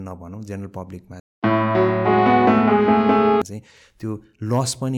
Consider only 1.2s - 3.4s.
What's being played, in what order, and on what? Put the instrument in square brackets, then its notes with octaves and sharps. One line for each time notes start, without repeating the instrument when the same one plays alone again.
[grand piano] A2 [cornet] E4
[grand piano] F#3
[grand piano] G#3 [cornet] F#4
[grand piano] B3
A3
[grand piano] G#3 [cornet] G#4
[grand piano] A3
A3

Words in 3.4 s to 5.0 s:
चाहिँ त्यो लस पनि